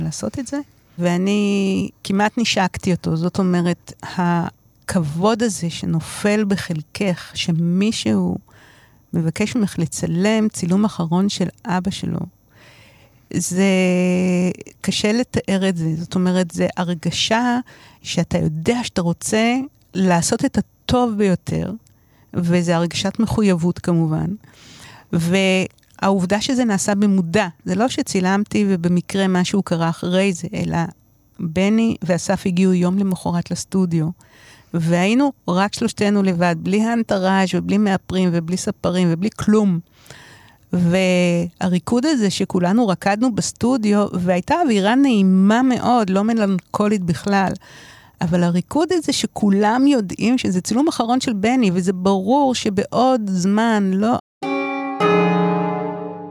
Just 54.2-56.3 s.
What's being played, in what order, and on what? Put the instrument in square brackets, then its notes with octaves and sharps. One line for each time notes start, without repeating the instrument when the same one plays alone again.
[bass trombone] C#4 [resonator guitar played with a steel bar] G4
[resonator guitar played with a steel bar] G#2 G#4 [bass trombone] D3 [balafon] F3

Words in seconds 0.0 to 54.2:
לעשות את זה? ואני כמעט נשקתי אותו, זאת אומרת, הכבוד הזה שנופל בחלקך, שמישהו מבקש ממך לצלם צילום אחרון של אבא שלו, זה קשה לתאר את זה. זאת אומרת, זה הרגשה שאתה יודע שאתה רוצה לעשות את הטוב ביותר, וזה הרגשת מחויבות כמובן. והעובדה שזה נעשה במודע, זה לא שצילמתי ובמקרה משהו קרה אחרי זה, אלא בני ואסף הגיעו יום למחרת לסטודיו, והיינו רק שלושתנו לבד, בלי האנטראז' ובלי מאפרים ובלי ספרים ובלי כלום. והריקוד הזה שכולנו רקדנו בסטודיו, והייתה אווירה נעימה מאוד, לא מלנכולית בכלל. אבל הריקוד הזה שכולם יודעים שזה צילום אחרון של בני, וזה ברור שבעוד זמן לא